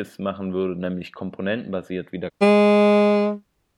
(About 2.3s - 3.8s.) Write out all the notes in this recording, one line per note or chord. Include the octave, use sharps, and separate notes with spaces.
G#3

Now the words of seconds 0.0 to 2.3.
es machen würde, nämlich komponentenbasiert wieder